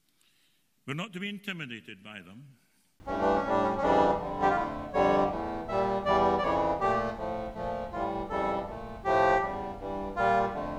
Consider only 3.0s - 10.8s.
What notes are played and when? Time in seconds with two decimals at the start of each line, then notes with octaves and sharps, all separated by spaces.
3.07 G2 E3 A3 C#4
3.21 D4
3.35 C#4
3.45 A2 G3 D4
3.62 C#4
3.78 C#4
3.81 F2 C#3 E3 G3 D4
4.19 F2 D3 G3
4.42 G4
4.49 F4
4.56 F2 D3 A3 E4
4.93 F2 D3 G3 C#5
5.31 E2 E3 A3
5.68 A#2 G3 E5
6.05 E2 E3 G3 D5
6.38 D5
6.43 F2 C#3 E3 C#5
6.80 A#2 A3 G4
7.17 A2 F3 A3
7.55 A#2 F3 A3
7.92 A2 E3 G3 F4
8.30 F2 C#3 E3 G3 A4
8.67 A#2 A3
9.04 A2 F3 A3 G4
9.42 E2 C#3 G3
9.79 G2 E3 G3
10.16 A#2 G3 F4
10.53 F2 D3 A3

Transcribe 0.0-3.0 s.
We're not to be intimidated by them,